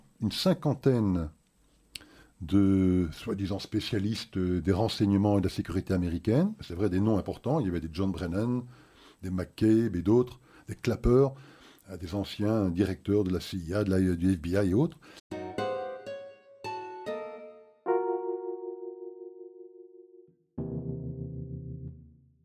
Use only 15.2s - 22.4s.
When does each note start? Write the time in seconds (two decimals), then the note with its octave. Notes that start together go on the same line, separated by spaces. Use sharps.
15.31 F#2 D#4 F#4
15.58 G4 G#4 B4 C5 F5 F#5
16.06 C#5
16.64 F#4 A5
17.06 A#3 A4 D#5
17.86 F4 F#4 A#4
20.58 D#2 C3 E3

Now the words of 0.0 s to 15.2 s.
une cinquantaine de soi-disant spécialistes des renseignements et de la sécurité américaine, c'est vrai des noms importants, il y avait des John Brennan, des McCabe et d'autres, des Clapper, euh, des anciens directeurs de la CIA, de la, du FBI et autres,